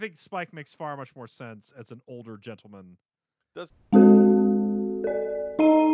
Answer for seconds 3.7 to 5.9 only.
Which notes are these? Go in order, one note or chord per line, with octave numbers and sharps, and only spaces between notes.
G#3 C4 F#4 A4
A4 D5
D#4 D#5 A#5 D#7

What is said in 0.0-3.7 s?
think Spike makes far much more sense as an older gentleman. Does